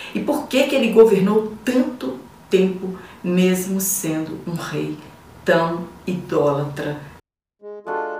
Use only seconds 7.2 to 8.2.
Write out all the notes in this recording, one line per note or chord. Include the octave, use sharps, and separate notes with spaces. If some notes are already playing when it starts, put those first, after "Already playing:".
G#3
G#3 D4 F4 F#4 A4